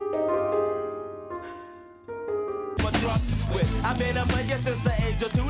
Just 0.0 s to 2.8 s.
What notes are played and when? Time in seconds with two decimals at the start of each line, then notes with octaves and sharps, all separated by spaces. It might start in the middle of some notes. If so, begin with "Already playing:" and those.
Already playing: G4 G#4
0.13 D#4
0.28 F4
0.34 G4
0.52 G#4
1.30 F4
2.08 A#4
2.28 G#4
2.48 G4